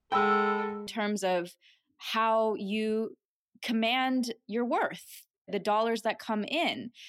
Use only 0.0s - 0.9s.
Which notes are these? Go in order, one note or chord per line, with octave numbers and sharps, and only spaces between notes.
G#3 A4 F#5 G5 B5 E6